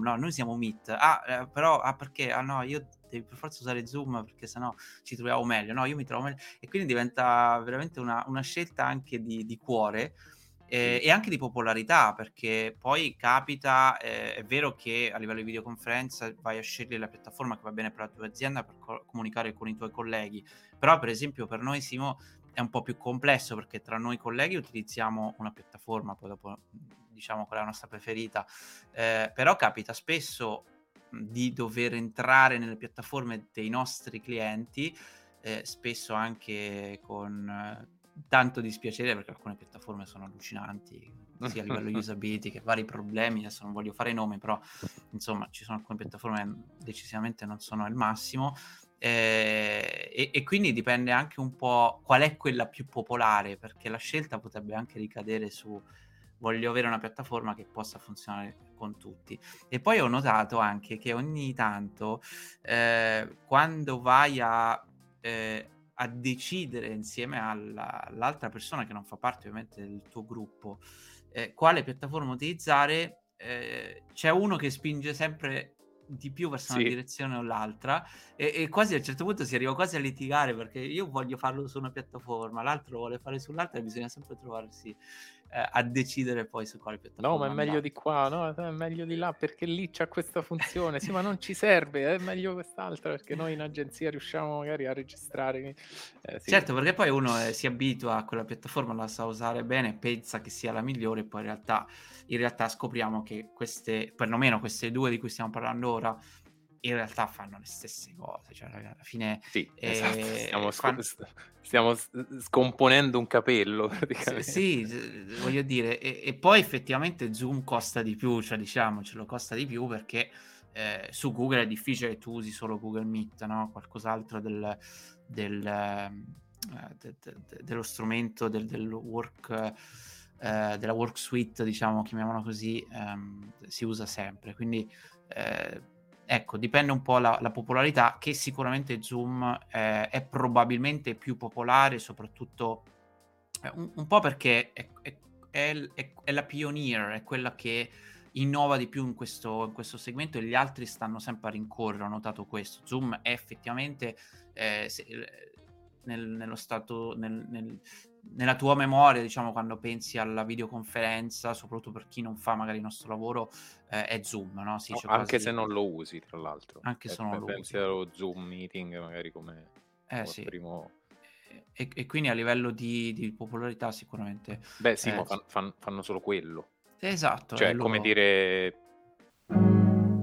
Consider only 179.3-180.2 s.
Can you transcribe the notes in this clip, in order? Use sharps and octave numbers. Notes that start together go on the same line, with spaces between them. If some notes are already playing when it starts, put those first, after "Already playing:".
G#1 G#2 D#3 F#3 G#3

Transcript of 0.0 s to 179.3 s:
No, noi siamo Meet. Ah, eh, però, ah, perché? Ah, no, io devi per forza usare Zoom perché sennò ci troviamo meglio. No, io mi trovo meglio. E quindi diventa veramente una, una scelta anche di, di cuore eh, e anche di popolarità, perché poi capita, eh, è vero che a livello di videoconferenza vai a scegliere la piattaforma che va bene per la tua azienda per co- comunicare con i tuoi colleghi, però per esempio per noi Simo è un po' più complesso perché tra noi colleghi utilizziamo una piattaforma, poi dopo diciamo qual è la nostra preferita, eh, però capita spesso di dover entrare nelle piattaforme dei nostri clienti, eh, spesso anche con tanto dispiacere perché alcune piattaforme sono allucinanti, sia a livello di usability che vari problemi, adesso non voglio fare nomi, però insomma ci sono alcune piattaforme che decisamente non sono il massimo eh, e, e, quindi dipende anche un po' qual è quella più popolare, perché la scelta potrebbe anche ricadere su voglio avere una piattaforma che possa funzionare con tutti. E poi ho notato anche che ogni tanto eh, quando vai a eh, a decidere insieme alla, all'altra persona che non fa parte ovviamente del tuo gruppo eh, quale piattaforma utilizzare, eh, c'è uno che spinge sempre di più verso sì. una direzione o l'altra e, e, quasi a un certo punto si arriva quasi a litigare perché io voglio farlo su una piattaforma, l'altro vuole fare sull'altra e bisogna sempre trovarsi eh, a decidere poi su quale piattaforma. No, ma è andare. meglio di qua, no, è meglio di là perché lì c'è questa funzione. sì, ma non ci serve, è meglio quest'altra perché noi in agenzia riusciamo magari a registrare. Eh, sì. Certo, perché poi uno eh, si abitua a quella piattaforma, la sa usare bene, pensa che sia la migliore, poi in realtà, in realtà scopriamo che queste, perlomeno queste due di cui stiamo parlando ora, in realtà fanno le stesse cose, cioè alla fine sì, eh, esatto. stiamo, fanno... stiamo, scomponendo un capello praticamente. Sì, voglio dire, e, e, poi effettivamente Zoom costa di più, cioè diciamocelo, costa di più perché eh, su Google è difficile che tu usi solo Google Meet, no? qualcos'altro del, del, eh, de, de, de, dello strumento del, del work... Eh, della work suite, diciamo, chiamiamola così, ehm, si usa sempre. Quindi eh, ecco, dipende un po' la, la popolarità, che sicuramente Zoom eh, è probabilmente più popolare, soprattutto eh, un, un, po' perché è, è, è, è, la pioneer, è quella che innova di più in questo, in questo, segmento e gli altri stanno sempre a rincorrere, ho notato questo. Zoom è effettivamente... Eh, se, nel, nello stato, nel, nel, nella tua memoria, diciamo, quando pensi alla videoconferenza, soprattutto per chi non fa magari il nostro lavoro, eh, è Zoom, no? Sì, no, anche se non lo usi, tra l'altro. Anche se non lo pensi allo Zoom meeting, magari come, eh, come sì. primo... E, e, quindi a livello di, di popolarità sicuramente... Beh sì, eh, ma fan, fan, fanno solo quello. Esatto. Cioè, come dire